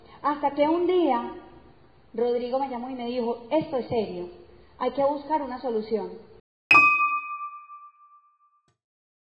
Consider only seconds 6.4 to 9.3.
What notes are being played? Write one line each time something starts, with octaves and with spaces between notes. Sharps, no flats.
D6 D#7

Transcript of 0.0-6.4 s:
Hasta que un día Rodrigo me llamó y me dijo, esto es serio, hay que buscar una solución.